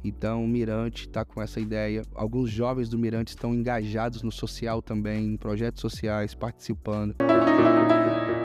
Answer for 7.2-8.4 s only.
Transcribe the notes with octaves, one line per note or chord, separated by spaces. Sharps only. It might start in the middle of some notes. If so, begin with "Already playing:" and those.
Already playing: A#2 C#4
E4
A#2
C#4
D#4
A#2
E4
A#2 D#4
E4
A#2
A#2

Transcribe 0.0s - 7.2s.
Então, o Mirante está com essa ideia. Alguns jovens do Mirante estão engajados no social também, em projetos sociais, participando.